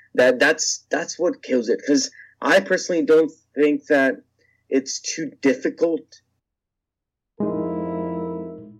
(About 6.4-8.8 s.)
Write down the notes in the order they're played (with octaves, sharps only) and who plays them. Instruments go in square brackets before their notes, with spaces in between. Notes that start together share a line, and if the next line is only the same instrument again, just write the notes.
[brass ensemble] F2 E4 A#4 [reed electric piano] G#3 D#4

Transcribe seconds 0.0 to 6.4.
that that's that's what kills it. Because I personally don't think that it's too difficult